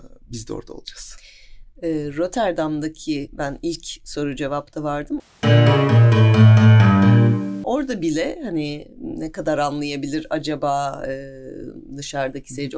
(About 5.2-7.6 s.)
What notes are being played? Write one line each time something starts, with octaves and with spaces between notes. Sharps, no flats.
A#2 D3
C#3
A#2
A2
A2
A2
G2
A#2